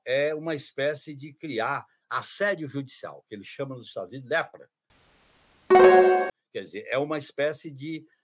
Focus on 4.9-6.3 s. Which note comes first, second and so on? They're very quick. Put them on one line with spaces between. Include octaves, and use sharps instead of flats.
F#4 F#5 C5 C#5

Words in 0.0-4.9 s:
É uma espécie de criar assédio judicial, que eles chamam nos Estados Unidos de lepra.